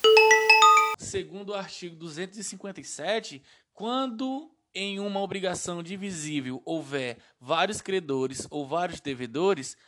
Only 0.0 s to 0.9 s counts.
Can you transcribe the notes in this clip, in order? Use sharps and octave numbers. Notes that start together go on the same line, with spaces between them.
A4
A5
B6
A5
D#6
D7